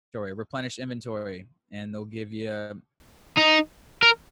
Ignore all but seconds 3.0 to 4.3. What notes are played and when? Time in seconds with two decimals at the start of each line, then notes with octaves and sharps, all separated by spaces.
3.37 D#4
4.03 A#4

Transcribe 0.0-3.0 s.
replenish inventory, and they'll give you a,